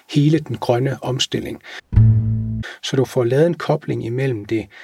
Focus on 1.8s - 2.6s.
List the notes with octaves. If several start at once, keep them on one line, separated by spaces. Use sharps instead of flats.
A1 A2